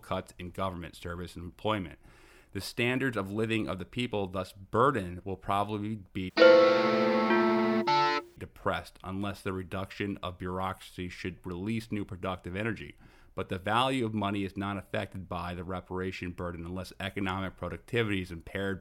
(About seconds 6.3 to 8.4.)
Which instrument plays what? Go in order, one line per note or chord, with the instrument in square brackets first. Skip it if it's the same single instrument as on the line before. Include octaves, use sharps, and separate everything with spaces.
[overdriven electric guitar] A#2 A3 [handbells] E4 B4 C5
[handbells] F4
[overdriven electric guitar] D4 A4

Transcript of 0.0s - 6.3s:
cuts in government service and employment. The standards of living of the people, thus burdened, will probably be